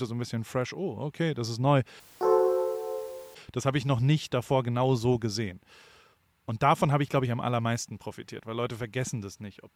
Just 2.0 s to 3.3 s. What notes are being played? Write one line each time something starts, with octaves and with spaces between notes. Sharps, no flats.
F#4 A4 C5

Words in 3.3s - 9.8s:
Das habe ich noch nicht davor genau so gesehen. Und davon habe ich, glaube ich, am allermeisten profitiert, weil Leute vergessen das nicht, ob